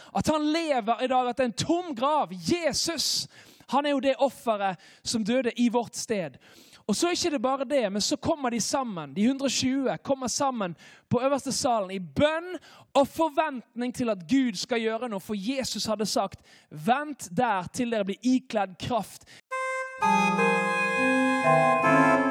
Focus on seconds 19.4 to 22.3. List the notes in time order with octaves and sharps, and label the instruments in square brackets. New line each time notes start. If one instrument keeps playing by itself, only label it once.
[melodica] C5
[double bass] F3 G3 [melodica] G#4 G#5 D#6 [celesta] A5
[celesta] A#4 [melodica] C5 G#5
[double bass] C4
[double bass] D#3 B3 [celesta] E5 G5 C6
[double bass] C4 C#4 [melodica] E4 F4 A4